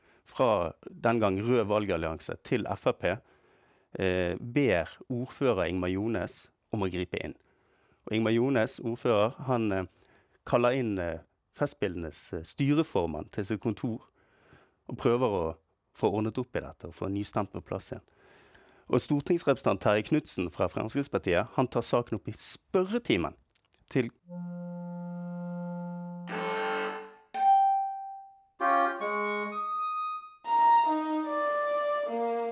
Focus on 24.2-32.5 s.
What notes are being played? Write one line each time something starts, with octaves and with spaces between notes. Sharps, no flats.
F3
G2 A4
G5
C#4 F4 G4
G#3 C#6
D#6
A#5
D#4
D5
A#3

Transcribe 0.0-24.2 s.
Fra den gang Rød valgallianse til Frp. Eh, ber ordfører Ingmar Jones om å gripe inn. Og Ingmar Jones, ordfører, han eh, kaller inn eh, Festspillenes eh, styreformann til sitt kontor og prøver å få ordnet opp i dette og få nystemt på plass igjen. Og stortingsrepresentant Terje Knutsen fra Fremskrittspartiet han tar saken opp i spørretimen til